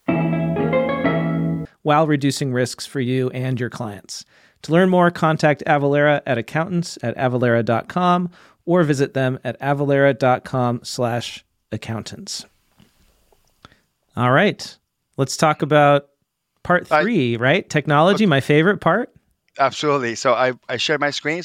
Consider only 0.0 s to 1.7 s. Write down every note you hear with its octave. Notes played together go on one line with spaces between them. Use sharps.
E2 E3 A#3 C#4 E4
E4
E4
E2 E3 A#3 C#4 G#4
C5
C#5
E2 E3 A#3 C#4 E5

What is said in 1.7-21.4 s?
while reducing risks for you and your clients. To learn more, contact Avalara at accountants at avalara.com or visit them at avalara.com slash accountants. All right. Let's talk about part three, I, right? Technology, okay. my favorite part. Absolutely. So I, I shared my screen.